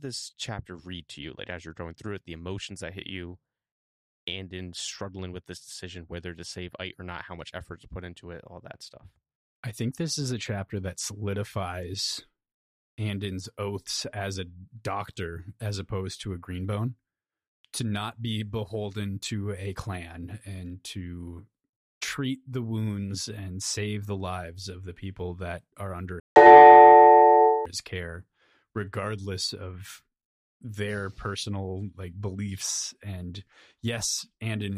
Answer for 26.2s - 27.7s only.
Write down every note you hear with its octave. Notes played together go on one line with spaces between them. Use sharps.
F4 A4 D5 F#5 A5 A#6